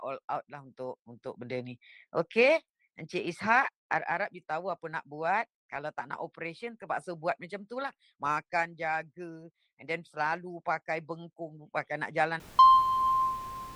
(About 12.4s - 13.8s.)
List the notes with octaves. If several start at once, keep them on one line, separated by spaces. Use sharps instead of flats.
C6